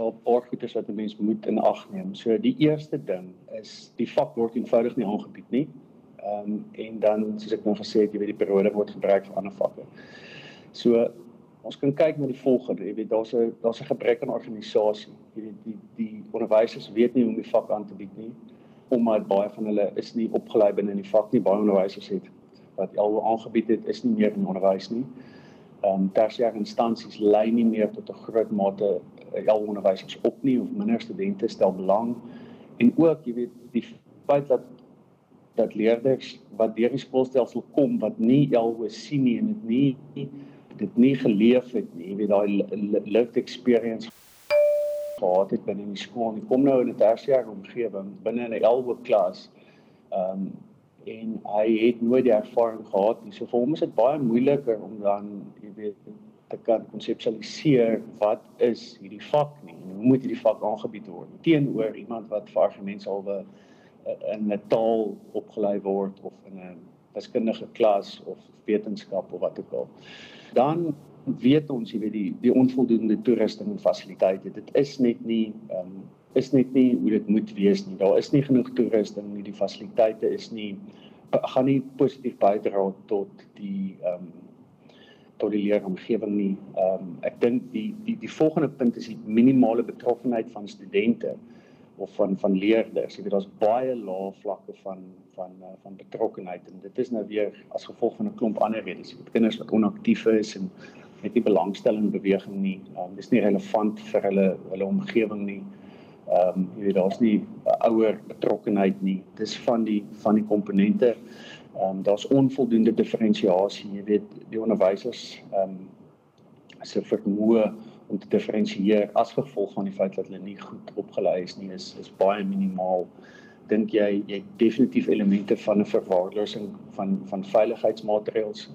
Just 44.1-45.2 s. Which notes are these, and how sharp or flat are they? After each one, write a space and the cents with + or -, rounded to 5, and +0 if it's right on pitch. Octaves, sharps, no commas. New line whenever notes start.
D5 +5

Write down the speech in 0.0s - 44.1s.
al 'n paar goeie wat 'n mens moet in ag neem. So die eerste ding is die vak word eenvoudig nie aangebied nie. Ehm um, en dan soos ek nou gesê het, jy weet die periode word gebruik vir ander vakke. So ons kan kyk na die volgende, jy weet daar's 'n daar's 'n gebrek aan organisasie. Jy weet die die onderwysers weet nie hoe om die vak aan te bied nie omdat baie van hulle is nie opgelei binne in die vak nie. Baie onderwysers het wat al aangebied het is nie meer in onderwys nie. Ehm um, tersiêre instansies lei nie meer tot 'n groot mate uh, al onderwysers op nie of minder studente stel belang en ook jy weet die feit dat dat leerders wat deur die skoolstelsel kom wat nie alhoewel sien nie en dit nie, dit nie geleef het nie, jy weet daai lived experience